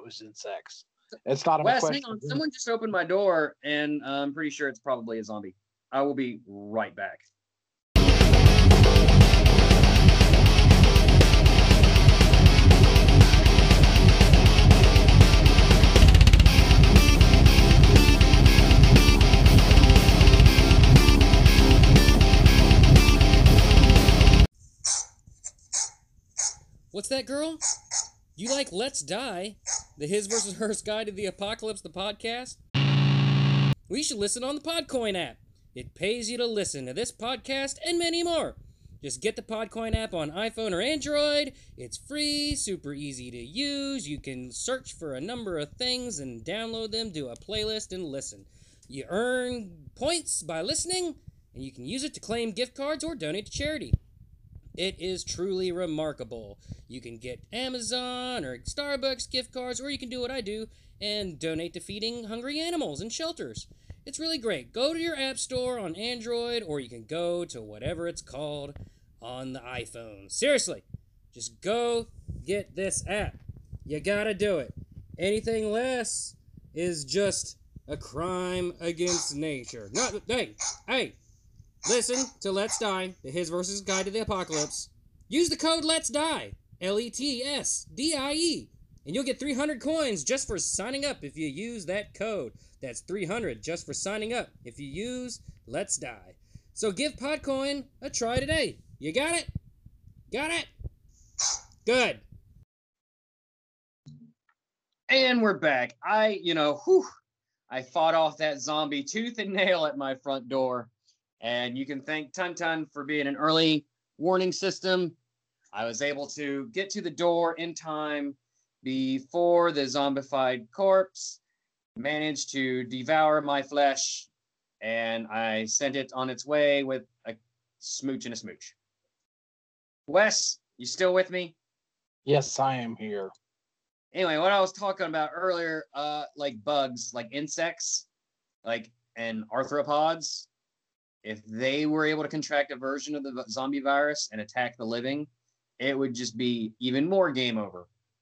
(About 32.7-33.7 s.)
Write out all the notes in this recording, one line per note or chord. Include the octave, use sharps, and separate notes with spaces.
C#3 G3